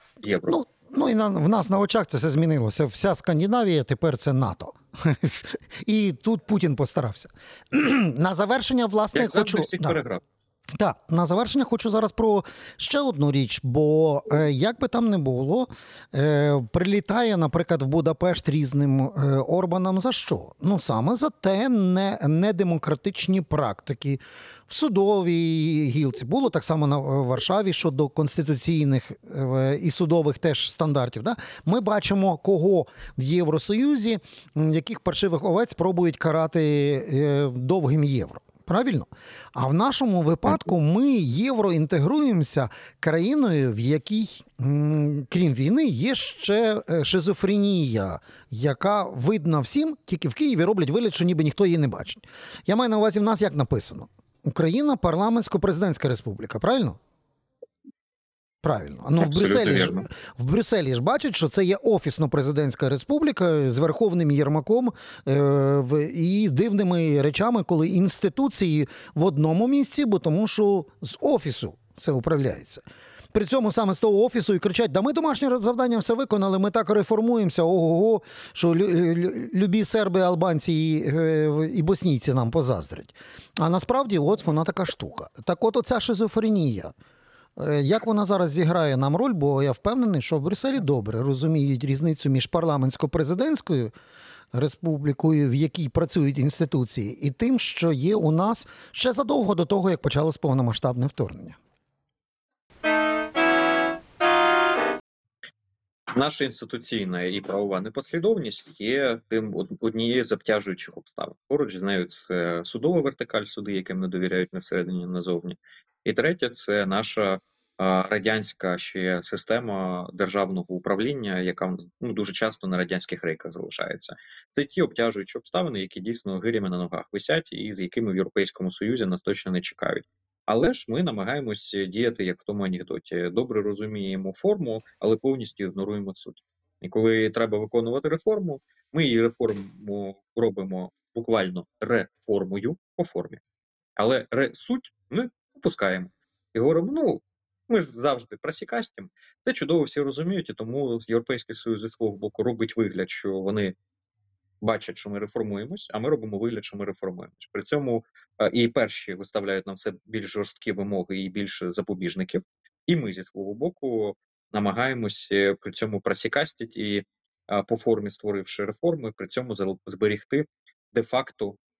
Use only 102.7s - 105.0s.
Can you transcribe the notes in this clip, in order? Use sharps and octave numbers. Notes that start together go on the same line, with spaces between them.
A3 D#4
E3 F#3 B3 C#4 E4
F#3 D#4 F4
E2 G2 C3 A#3 B3 D#4